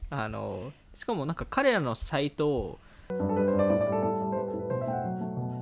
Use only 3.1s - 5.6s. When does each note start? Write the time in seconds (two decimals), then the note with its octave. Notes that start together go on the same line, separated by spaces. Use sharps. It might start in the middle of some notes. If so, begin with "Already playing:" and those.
Already playing: F#3 B4
3.19 G2
3.29 A4
3.36 G3 B4
3.47 C5
3.53 G2
3.59 D5
3.70 A2 D5
3.81 D5
3.87 G3
3.92 A4
4.03 A2 A4
4.20 G3
4.32 C5
4.36 G3 B4
4.48 A4
4.53 A2
4.59 B4
4.70 B2 C5
4.81 E5
4.87 A3 G5
4.93 F#5
5.04 F#3
5.21 A3
5.37 B2